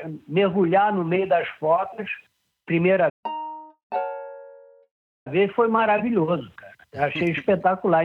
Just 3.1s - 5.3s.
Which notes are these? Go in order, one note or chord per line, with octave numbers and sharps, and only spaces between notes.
D#4 A#5
A#4 C#5 F#5 A5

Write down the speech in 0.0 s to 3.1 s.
mergulhar no meio das focas, primeira